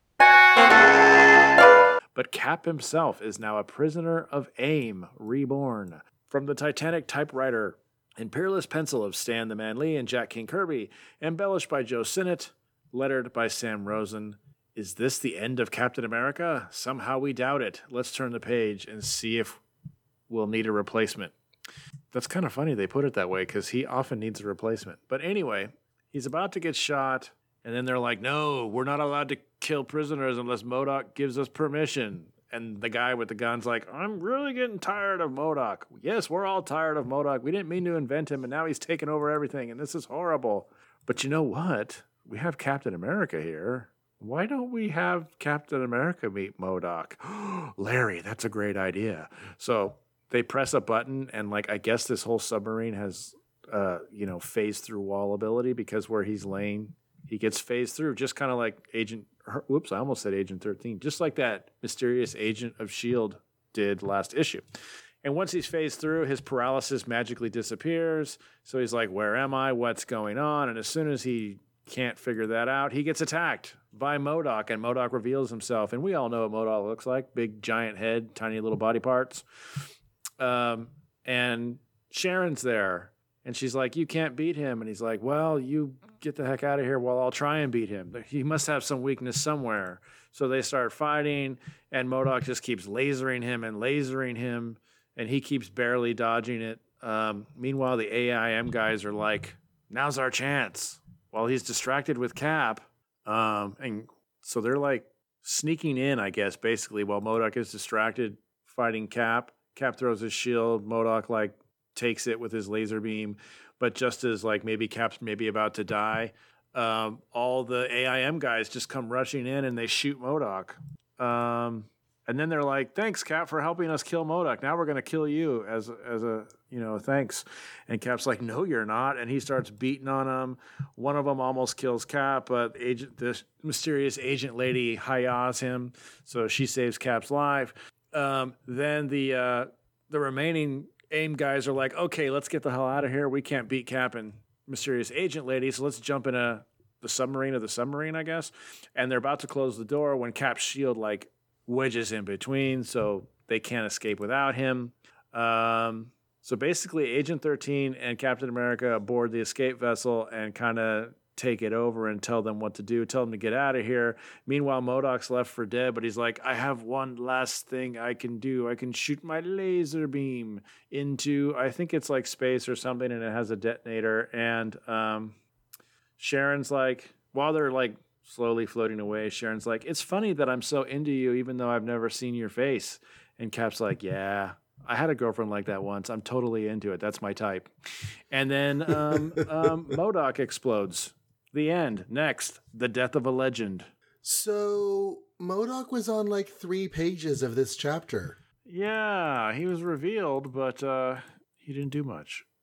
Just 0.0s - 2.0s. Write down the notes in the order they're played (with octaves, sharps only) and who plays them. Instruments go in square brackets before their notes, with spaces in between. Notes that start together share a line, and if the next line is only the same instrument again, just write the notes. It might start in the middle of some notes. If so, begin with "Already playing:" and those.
[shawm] F#4 [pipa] G#5
[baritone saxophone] A#3 [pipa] C4
[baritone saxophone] C#2 [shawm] A4 [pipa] F#5
[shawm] A5
[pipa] B4 D5 F5